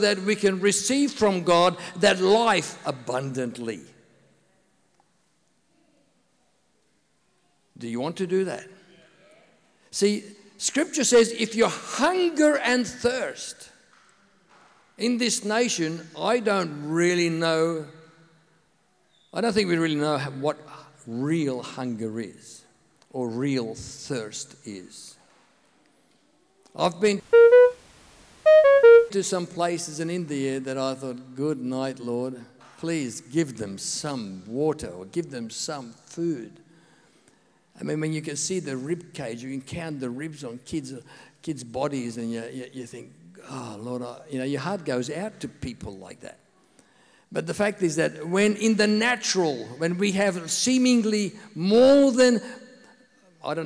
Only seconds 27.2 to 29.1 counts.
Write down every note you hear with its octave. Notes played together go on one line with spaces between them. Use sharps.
A#4
B4
D#5
C#5
A#4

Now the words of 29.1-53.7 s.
to some places in India that I thought, good night, Lord. Please give them some water or give them some food. I mean, when you can see the rib cage, you can count the ribs on kids' uh, kids' bodies, and you, you, you think, oh, Lord, I, you know, your heart goes out to people like that. But the fact is that when in the natural, when we have seemingly more than, I don't